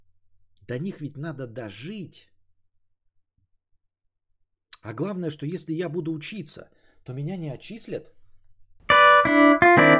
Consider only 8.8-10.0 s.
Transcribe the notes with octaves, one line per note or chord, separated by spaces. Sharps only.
B4 D5
D4 E4
F4
D#3 C4 D4 E4 D5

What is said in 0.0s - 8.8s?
До них ведь надо дожить. А главное, что если я буду учиться, то меня не отчислят.